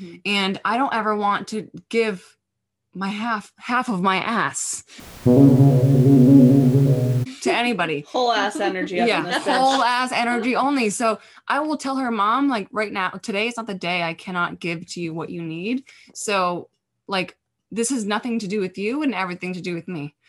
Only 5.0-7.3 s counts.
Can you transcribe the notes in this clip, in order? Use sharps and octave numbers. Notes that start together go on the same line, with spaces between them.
B2
C#3
B2
C#3
B2
C#3
B2
C#3
B2
C#3
B2
C#3
B2
C#3
B2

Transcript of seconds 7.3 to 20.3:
to anybody. Whole ass energy. yeah, this whole ass energy only. So I will tell her, mom, like right now, today is not the day I cannot give to you what you need. So, like, this has nothing to do with you and everything to do with me.